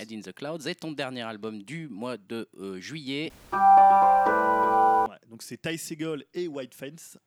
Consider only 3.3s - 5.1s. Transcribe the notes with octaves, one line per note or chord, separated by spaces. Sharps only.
G3 G4
D5
G3
C5
A2 B4
G3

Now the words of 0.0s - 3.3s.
Head in the Clouds et ton dernier album du mois de euh, juillet.